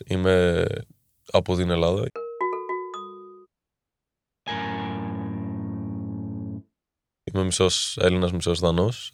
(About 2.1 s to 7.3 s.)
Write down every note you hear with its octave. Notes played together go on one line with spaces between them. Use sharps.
A#4
F#4
A4
F#4
D#6
F#2 A2 A#4 G#5